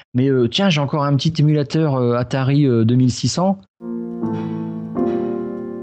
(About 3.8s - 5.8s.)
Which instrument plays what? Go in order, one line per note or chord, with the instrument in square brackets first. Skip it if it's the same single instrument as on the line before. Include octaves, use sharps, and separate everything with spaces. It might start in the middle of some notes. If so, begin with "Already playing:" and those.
Already playing: [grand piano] F3 A#3 F4
A2 E3 A3
A#2 G3 C4 F4